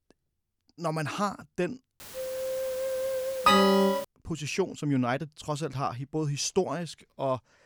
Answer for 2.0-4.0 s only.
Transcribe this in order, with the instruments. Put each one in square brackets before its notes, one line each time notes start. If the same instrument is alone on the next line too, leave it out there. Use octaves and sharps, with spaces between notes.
[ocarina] C5
[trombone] G3 [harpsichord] C#4 B5 [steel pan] D#6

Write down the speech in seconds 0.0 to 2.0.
når man har den